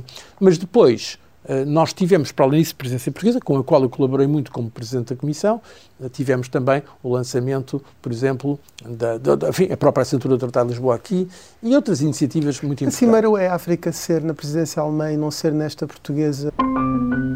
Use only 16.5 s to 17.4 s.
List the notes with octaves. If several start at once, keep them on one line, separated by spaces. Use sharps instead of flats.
C4 C6
C3 D6
B3
C3 F#6